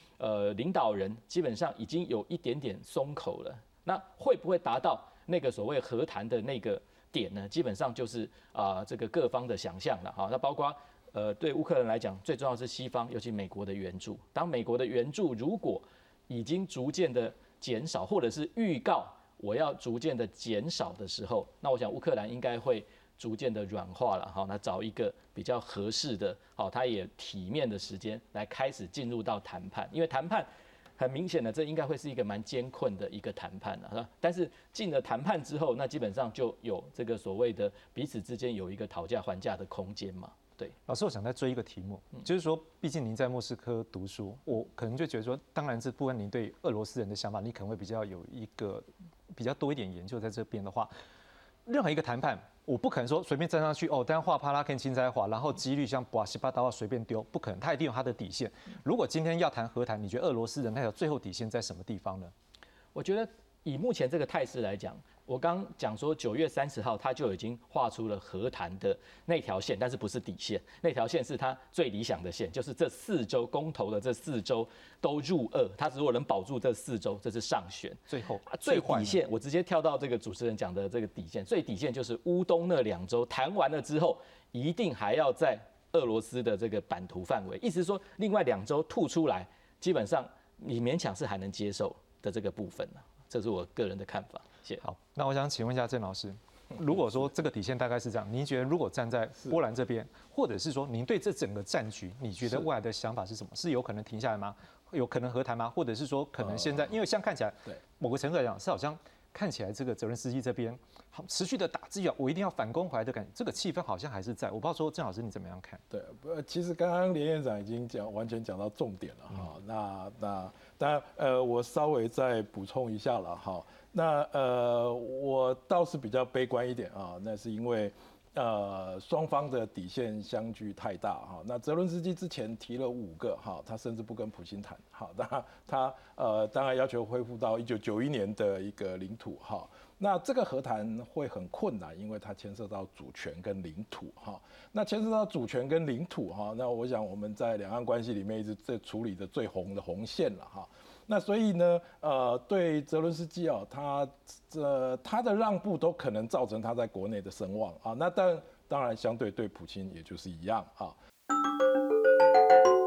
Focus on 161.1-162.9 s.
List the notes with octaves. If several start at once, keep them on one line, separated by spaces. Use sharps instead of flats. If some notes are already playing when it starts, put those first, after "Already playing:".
D4 E6
D4 D6
C5 D6
D4
A4
C5
C5 A5
A4 F#5
C5 F#5
F#4 C6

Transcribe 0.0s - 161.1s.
呃领导人基本上已经有一点点松口了。那会不会达到那个所谓和谈的那个点呢？基本上就是啊，这个各方的想象了哈。那包括。呃，对乌克兰来讲，最重要是西方，尤其美国的援助。当美国的援助如果已经逐渐的减少，或者是预告我要逐渐的减少的时候，那我想乌克兰应该会逐渐的软化了。好，那找一个比较合适的，好，他也体面的时间来开始进入到谈判。因为谈判很明显的，这应该会是一个蛮艰困的一个谈判了，但是进了谈判之后，那基本上就有这个所谓的彼此之间有一个讨价还价的空间嘛。对，老师，我想再追一个题目，就是说，毕竟您在莫斯科读书，我可能就觉得说，当然这部分您对俄罗斯人的想法，你可能会比较有一个比较多一点研究在这边的话，任何一个谈判，我不可能说随便站上去哦，单画帕拉肯青菜画，然后几率像巴西巴刀随便丢，不可能，他一定有他的底线。如果今天要谈和谈，你觉得俄罗斯人他有最后底线在什么地方呢？我觉得以目前这个态势来讲。我刚讲说九月三十号他就已经画出了和谈的那条线，但是不是底线，那条线是他最理想的线，就是这四周公投的这四周都入二，他如果能保住这四周，这是上选。最后最底线，我直接跳到这个主持人讲的这个底线，最底线就是乌东那两周谈完了之后，一定还要在俄罗斯的这个版图范围，意思是说另外两周吐出来，基本上你勉强是还能接受的这个部分呢。这是我个人的看法。谢。好，那我想请问一下郑老师，如果说这个底线大概是这样，您觉得如果站在波兰这边，或者是说您对这整个战局，你觉得未来的想法是什么？是有可能停下来吗？有可能和谈吗？或者是说可能现在，因为像看起来，对某个程度来讲是好像。看起来这个责任司机这边好持续的打自己啊，我一定要反攻回来的感觉，这个气氛好像还是在。我不知道说郑老师你怎么样看？对，不，其实刚刚连院长已经讲完全讲到重点了哈。那那当然呃，我稍微再补充一下了哈。那呃，我倒是比较悲观一点啊，那是因为。呃，双方的底线相距太大哈。那泽伦斯基之前提了五个哈，他甚至不跟普京谈。好， 那他呃，当然要求恢复到一九九一年的一个领土哈。那这个和谈会很困难，因为它牵涉到主权跟领土哈。那牵涉到主权跟领土哈，那我想我们在两岸关系里面一直在处理的最红的红线了哈。那所以呢，呃，对泽伦斯基啊，他这他的让步都可能造成他在国内的声望啊。那但当然相对对普京也就是一样啊。